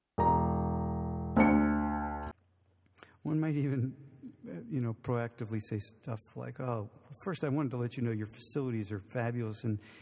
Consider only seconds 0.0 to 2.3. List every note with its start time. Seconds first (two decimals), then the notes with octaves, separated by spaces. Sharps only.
0.18 E1 A#5
1.37 D2 D4 C5 A5 C#7